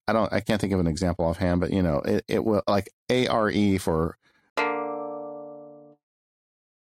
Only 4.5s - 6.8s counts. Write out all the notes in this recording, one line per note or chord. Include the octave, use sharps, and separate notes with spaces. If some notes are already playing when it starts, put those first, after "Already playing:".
D3 A#3